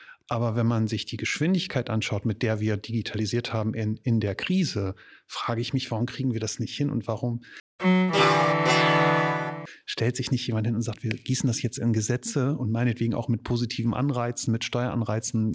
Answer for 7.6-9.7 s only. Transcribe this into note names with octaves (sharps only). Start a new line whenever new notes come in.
F#3
A#2 D3 E3 G3
B2 B3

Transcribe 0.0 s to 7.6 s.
aber wenn man sich die Geschwindigkeit anschaut, mit der wir digitalisiert haben in, in der Krise, frage ich mich, warum kriegen wir das nicht hin und warum